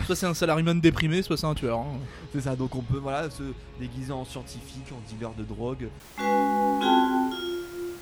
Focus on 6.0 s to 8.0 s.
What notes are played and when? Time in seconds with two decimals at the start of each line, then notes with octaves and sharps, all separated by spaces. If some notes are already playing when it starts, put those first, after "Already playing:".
6.18 G#3 C#4 F#4 B4 G#5
6.81 C4 F4 F#4 G#4 G5 A5
7.31 F4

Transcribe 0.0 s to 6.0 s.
soit c'est un salariman déprimé, soit c'est un tueur. hein. c'est ça. Donc on peut voilà se déguiser en scientifique, en dealer de drogue.